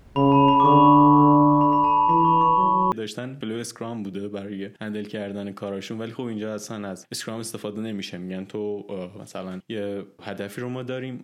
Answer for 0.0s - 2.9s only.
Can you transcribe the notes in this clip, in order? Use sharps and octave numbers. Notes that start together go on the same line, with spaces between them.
C#3 B5
A5
B5
D6
D3 C#6
B5
B5
A5
A5
E3 B5
C#6
C#6
F#3